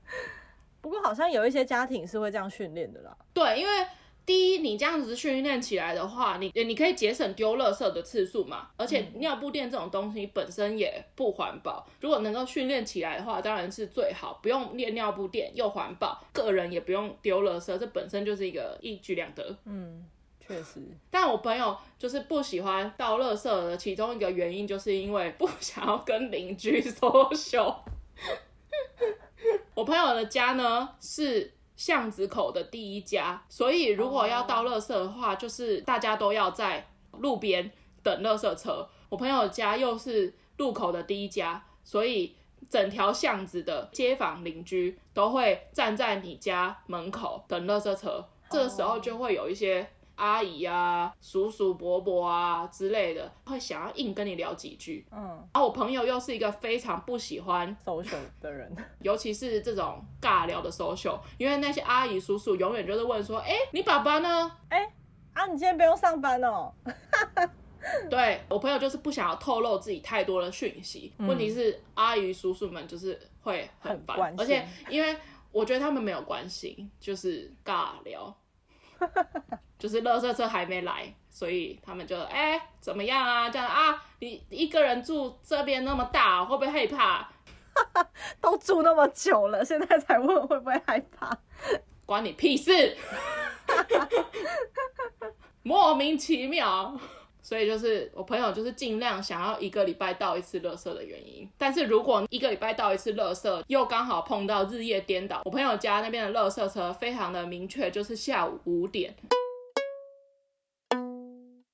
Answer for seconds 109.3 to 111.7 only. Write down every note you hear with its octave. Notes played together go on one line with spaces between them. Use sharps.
B4
C#5
B3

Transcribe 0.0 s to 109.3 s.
不过好像有一些家庭是会这样训练的啦。对，因为第一，你这样子训练起来的话，你你可以节省丢垃圾的次数嘛。而且尿布垫这种东西本身也不环保，如果能够训练起来的话，当然是最好。不用练尿布垫又环保，个人也不用丢垃圾，这本身就是一个一举两得。嗯。确实，但我朋友就是不喜欢倒垃圾的其中一个原因，就是因为不想要跟邻居 social。我朋友的家呢是巷子口的第一家，所以如果要倒垃圾的话，就是大家都要在路边等垃圾车。我朋友家又是路口的第一家，所以整条巷子的街坊邻居都会站在你家门口等垃圾车。这个时候就会有一些。阿姨啊、叔叔伯伯啊之类的，会想要硬跟你聊几句。嗯，然后我朋友又是一个非常不喜欢 social 的人， 尤其是这种尬聊的 social，因为那些阿姨叔叔永远就是问说：“哎、欸，你爸爸呢？哎、欸，啊，你今天不用上班哦。”对，我朋友就是不想要透露自己太多的讯息。嗯、问题是阿姨叔叔们就是会很烦，而且因为我觉得他们没有关系，就是尬聊。就是垃圾车还没来，所以他们就哎、欸、怎么样啊？这样啊，你一个人住这边那么大，会不会害怕？都住那么久了，现在才问会不会害怕？关你屁事！莫名其妙。所以就是我朋友就是尽量想要一个礼拜倒一次垃圾的原因，但是如果一个礼拜倒一次垃圾，又刚好碰到日夜颠倒，我朋友家那边的垃圾车非常的明确，就是下午五点，